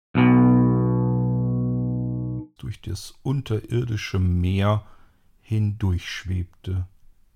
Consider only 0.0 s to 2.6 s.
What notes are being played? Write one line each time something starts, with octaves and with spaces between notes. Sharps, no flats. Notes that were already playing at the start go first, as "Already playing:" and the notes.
B1 B2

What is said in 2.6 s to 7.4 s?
durch das unterirdische Meer hindurchschwebte.